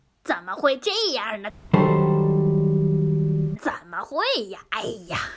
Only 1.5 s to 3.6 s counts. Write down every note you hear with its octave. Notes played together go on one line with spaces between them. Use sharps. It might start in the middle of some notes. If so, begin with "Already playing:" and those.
D#3 F#3 G3 D4 A4 C5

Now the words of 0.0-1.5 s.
怎么会这样呢？